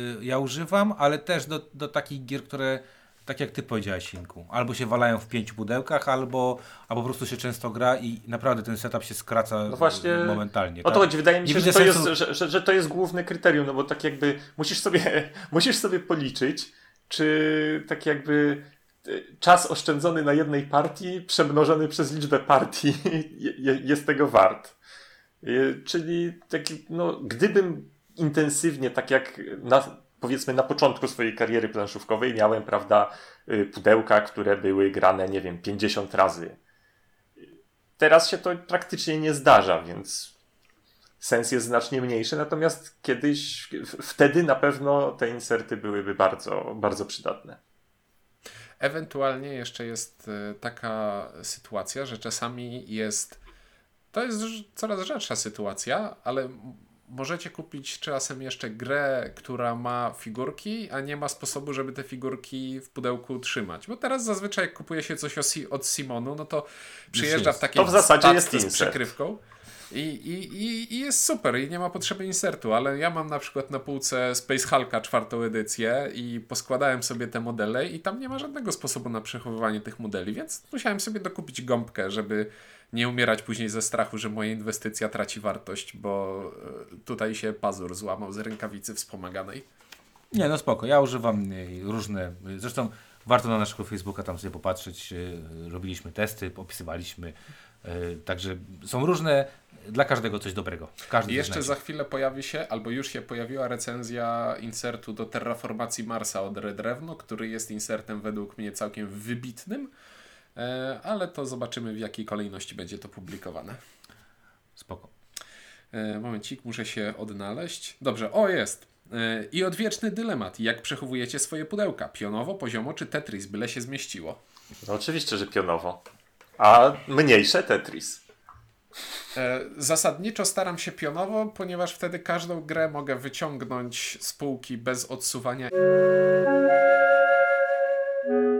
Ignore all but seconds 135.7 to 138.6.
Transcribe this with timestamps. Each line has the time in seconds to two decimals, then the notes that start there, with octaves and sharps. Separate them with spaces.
135.72 D3 G3 F#4 C#5
136.44 C#4
136.68 F5
138.24 B3 G#4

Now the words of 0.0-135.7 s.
y, ja używam, ale też do, do takich gier, które, tak jak ty powiedziałeś, Sinku, albo się walają w pięciu pudełkach, albo, albo po prostu się często gra i naprawdę ten setup się skraca No właśnie, momentalnie. O to tak? chodzi, wydaje mi się, że to, jest, sensu- że, że, że to jest główne kryterium, no bo tak jakby musisz sobie, musisz sobie policzyć, czy tak jakby czas oszczędzony na jednej partii przemnożony przez liczbę partii je- je- jest tego wart. Y, Czyli taki, no, gdybym intensywnie, tak jak na, powiedzmy na początku swojej kariery planszówkowej miałem, prawda, y, pudełka, które były grane, nie wiem, 50 razy. Teraz się to praktycznie nie zdarza, więc sens jest znacznie mniejszy, natomiast kiedyś, wtedy na pewno te inserty byłyby bardzo, bardzo przydatne. Ewentualnie jeszcze jest e, taka sytuacja, że czasami jest. To jest coraz rzadsza sytuacja, ale możecie kupić czasem jeszcze grę, która ma figurki, a nie ma sposobu, żeby te figurki w pudełku trzymać. Bo teraz zazwyczaj jak kupuje się coś od Simonu, no to przyjeżdża w takiej To w zasadzie jest z przykrywką. I, i, i, jest super, i nie ma potrzeby insertu, ale ja mam na przykład na półce Space Hulka czwartą edycję i poskładałem sobie te modele i tam nie ma żadnego sposobu na przechowywanie tych modeli, więc musiałem sobie dokupić gąbkę, żeby nie umierać później ze strachu, że moja inwestycja traci wartość, bo e, tutaj się pazur złamał z rękawicy wspomaganej. Nie, no spoko. Ja używam różne. Zresztą warto na naszego Facebooka tam sobie popatrzeć. y, Robiliśmy testy, opisywaliśmy. Y, Także są różne, dla każdego coś dobrego. Każdy jeszcze znajdzie. za chwilę pojawi się, albo już się pojawiła recenzja insertu do Terraformacji Marsa od Redrewno, który jest insertem według mnie całkiem wybitnym, e, ale to zobaczymy w jakiej kolejności będzie to publikowane. Spoko. E, Momencik, muszę się odnaleźć. Dobrze, o jest. E, I odwieczny dylemat. Jak przechowujecie swoje pudełka? Pionowo, poziomo czy Tetris, byle się zmieściło? No oczywiście, że pionowo. A mniejsze Tetris. E, Zasadniczo staram się pionowo, ponieważ wtedy każdą grę mogę wyciągnąć z półki bez odsuwania